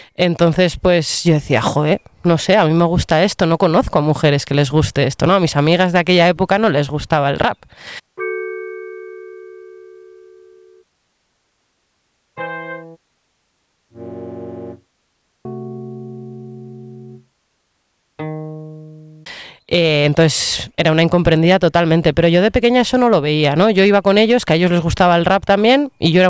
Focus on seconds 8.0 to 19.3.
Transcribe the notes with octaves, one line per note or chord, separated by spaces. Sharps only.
F#4 A4 D6 G6 C#7
E3 C5
F#2 A#2
C3 A3 F#4
D#3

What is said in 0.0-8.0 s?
Entonces, pues yo decía, joder, no sé, a mí me gusta esto, no conozco a mujeres que les guste esto, ¿no? A mis amigas de aquella época no les gustaba el rap.